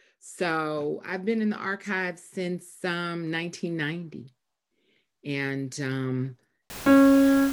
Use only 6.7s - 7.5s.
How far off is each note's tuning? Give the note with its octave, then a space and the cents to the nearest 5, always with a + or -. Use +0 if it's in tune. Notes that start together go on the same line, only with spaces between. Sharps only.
C#4 -20